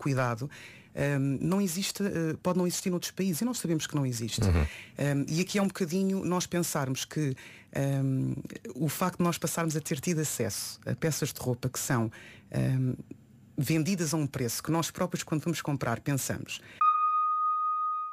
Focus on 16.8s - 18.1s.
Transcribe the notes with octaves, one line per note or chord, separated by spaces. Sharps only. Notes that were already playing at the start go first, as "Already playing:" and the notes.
D#6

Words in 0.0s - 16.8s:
cuidado, ahm, não existe, eh, pode não existir noutros países e nós sabemos que não existe. Ahm, e aqui é um bocadinho nós pensarmos que ahm, o facto de nós passarmos a ter tido acesso a peças de roupa que são ahm, vendidas a um preço que nós próprios quando vamos comprar pensamos